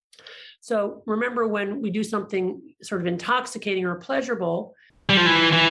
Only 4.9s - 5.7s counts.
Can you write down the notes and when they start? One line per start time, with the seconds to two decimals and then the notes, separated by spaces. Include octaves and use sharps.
5.09 G3
5.17 F3
5.26 E3
5.53 E3